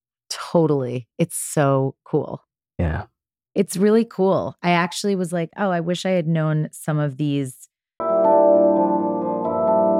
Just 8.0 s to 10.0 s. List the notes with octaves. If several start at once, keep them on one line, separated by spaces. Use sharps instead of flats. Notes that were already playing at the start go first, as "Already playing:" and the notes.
Already playing: A#2 E4 G4
G3
D4
G3
A#2
F3
A#2
F3
G2 E4
G2 D4